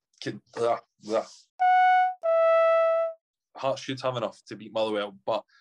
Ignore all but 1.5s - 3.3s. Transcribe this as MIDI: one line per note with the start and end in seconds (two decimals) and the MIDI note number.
1.61 2.09 78
2.25 3.09 76